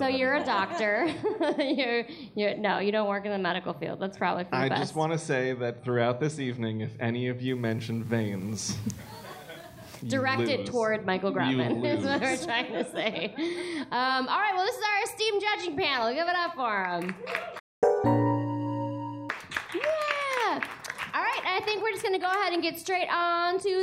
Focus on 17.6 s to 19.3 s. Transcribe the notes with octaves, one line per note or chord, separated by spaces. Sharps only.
G#4 A#4 B4 D5 F#5 G5
A#2 D4 C#5 A#5 B5